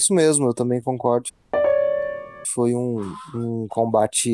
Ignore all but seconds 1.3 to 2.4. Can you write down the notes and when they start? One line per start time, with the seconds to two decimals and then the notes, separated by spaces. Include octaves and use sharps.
1.53 D5
1.64 C#5